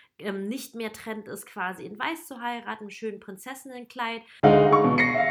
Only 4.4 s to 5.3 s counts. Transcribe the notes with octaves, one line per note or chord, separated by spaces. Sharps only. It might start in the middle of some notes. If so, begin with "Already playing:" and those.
D2 G#3 D#4 F5 F#5
G#4 C#6
B2
A#6 C7 C#7
E5 F5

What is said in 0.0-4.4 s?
ähm, nicht mehr Trend ist, quasi in Weiß zu heiraten, im schönen Prinzessinnenkleid.